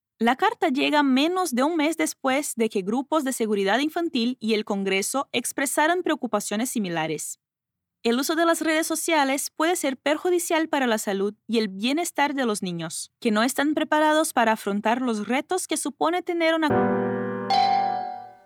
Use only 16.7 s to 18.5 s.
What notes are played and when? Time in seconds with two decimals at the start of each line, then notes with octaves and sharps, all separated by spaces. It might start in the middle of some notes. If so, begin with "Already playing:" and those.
Already playing: A#2 G3 B3
17.50 G5
17.54 F#5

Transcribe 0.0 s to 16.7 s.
La carta llega menos de un mes después de que grupos de seguridad infantil y el Congreso expresaran preocupaciones similares. El uso de las redes sociales puede ser perjudicial para la salud y el bienestar de los niños, que no están preparados para afrontar los retos que supone tener una